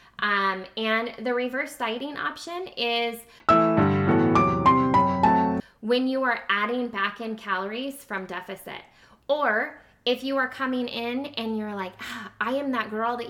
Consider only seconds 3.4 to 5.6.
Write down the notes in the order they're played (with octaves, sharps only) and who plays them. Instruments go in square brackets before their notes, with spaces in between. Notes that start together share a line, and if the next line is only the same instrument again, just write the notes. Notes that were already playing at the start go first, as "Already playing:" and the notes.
[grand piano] E3 A3 E4 [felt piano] E6
[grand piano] G2 D3 G3
A2 E3 B3 F#4 A4
[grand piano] E2 C3 F#3 [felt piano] D6
[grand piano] C3 G3 C4 G4 [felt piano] C6
[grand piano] F#2 F#3 C4 [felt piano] B5
[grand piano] F#3 A3 C4 F#4 [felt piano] A5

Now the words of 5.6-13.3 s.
when you are adding back in calories from deficit. Or if you are coming in and you're like, ah, I am that girl that